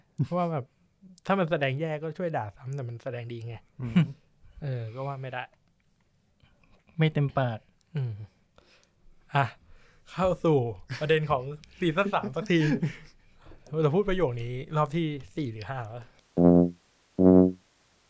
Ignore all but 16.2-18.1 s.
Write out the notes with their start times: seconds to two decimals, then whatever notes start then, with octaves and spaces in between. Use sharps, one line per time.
16.37 F2
17.19 F#2